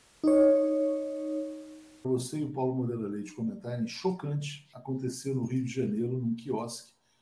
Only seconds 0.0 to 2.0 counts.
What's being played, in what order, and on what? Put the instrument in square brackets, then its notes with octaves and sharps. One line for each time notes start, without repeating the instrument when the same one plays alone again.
[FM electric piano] D#4 C#5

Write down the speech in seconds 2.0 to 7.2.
você e o Paulo Moreira Leite comentarem. Chocante, aconteceu no Rio de Janeiro, num quiosque,